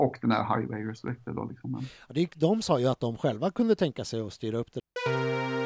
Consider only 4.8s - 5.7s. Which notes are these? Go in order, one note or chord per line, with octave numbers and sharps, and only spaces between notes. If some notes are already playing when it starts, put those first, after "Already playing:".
B4
C3 A#4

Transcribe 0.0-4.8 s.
Och den här Highway Resurrected då liksom. Ja, det, de sa ju att de själva kunde tänka sig att styra upp det